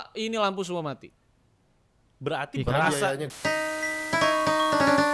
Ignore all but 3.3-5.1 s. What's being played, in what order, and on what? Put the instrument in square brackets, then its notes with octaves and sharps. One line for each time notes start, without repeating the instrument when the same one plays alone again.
[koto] D#4 [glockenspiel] B6
[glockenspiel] B6
[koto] E4
[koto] D#4 [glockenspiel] C#6
[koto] D#4
[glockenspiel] C#6
[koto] D4
C#4
D4
[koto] D4 [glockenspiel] A6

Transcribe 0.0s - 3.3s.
ini lampu semua mati. Berarti Iya, berasa biayanya gede.